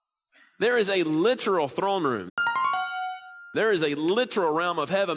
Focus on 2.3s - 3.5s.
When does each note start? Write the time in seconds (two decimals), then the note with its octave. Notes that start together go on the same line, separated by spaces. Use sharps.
2.38 F6
2.47 A#5
2.56 C6
2.64 C#6
2.73 F#5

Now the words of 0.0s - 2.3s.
There is a literal throne room.